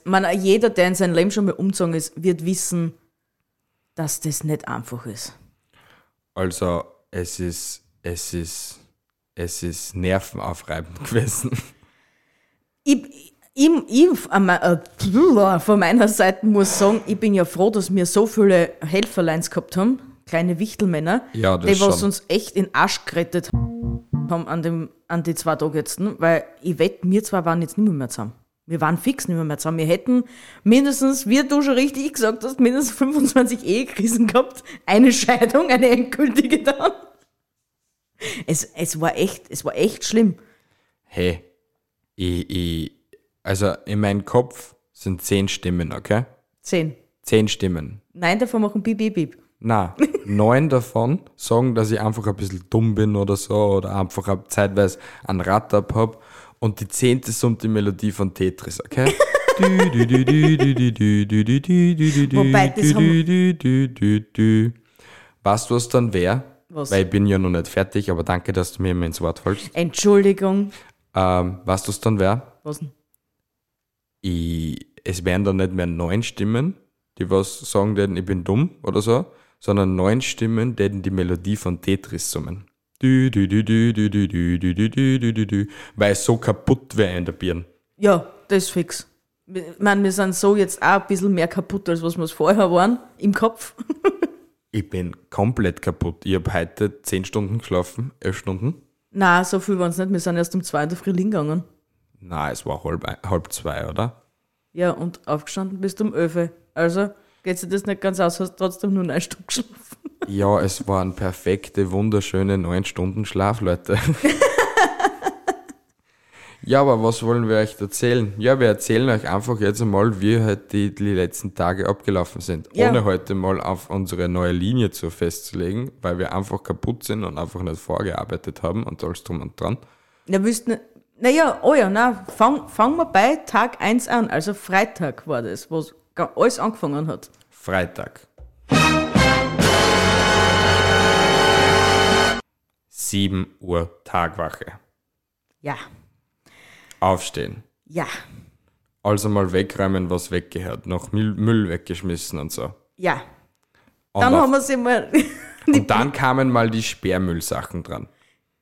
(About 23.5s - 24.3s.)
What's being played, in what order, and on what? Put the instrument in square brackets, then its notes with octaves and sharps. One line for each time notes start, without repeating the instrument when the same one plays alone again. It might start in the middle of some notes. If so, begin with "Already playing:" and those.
[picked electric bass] C2 A#2 A#3
C2 A#2
D3 A#3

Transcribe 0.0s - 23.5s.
Man, jeder, der in seinem Leben schon mal umgezogen ist, wird wissen, dass das nicht einfach ist. Also es ist, es ist, es ist nervenaufreibend gewesen. ich, ich, ich äh, von meiner Seite muss sagen, ich bin ja froh, dass wir so viele Helferleins gehabt haben, kleine Wichtelmänner, Ja, die was uns echt in Arsch gerettet